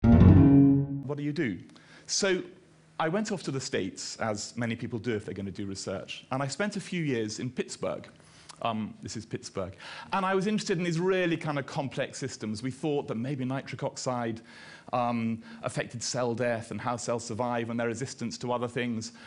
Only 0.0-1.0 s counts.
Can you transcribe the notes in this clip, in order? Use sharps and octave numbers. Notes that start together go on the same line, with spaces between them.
A#2
E2
F#2
D#3
C#3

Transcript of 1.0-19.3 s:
What do you do? So I went off to the States, as many people do if they're going to do research, and I spent a few years in Pittsburgh Um, this is Pittsburgh. And I was interested in these really kind of complex systems. We thought that maybe nitric oxide um, affected cell death and how cells survive and their resistance to other things.